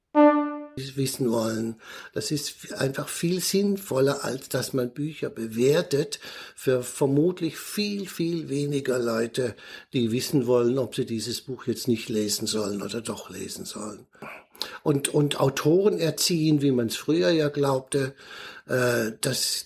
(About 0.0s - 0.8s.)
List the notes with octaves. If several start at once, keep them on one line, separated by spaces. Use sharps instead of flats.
D4